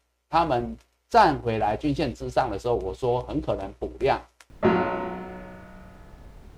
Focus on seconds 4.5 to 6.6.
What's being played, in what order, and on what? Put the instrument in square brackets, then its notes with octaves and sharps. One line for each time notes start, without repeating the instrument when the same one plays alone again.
[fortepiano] B1 F#3 F4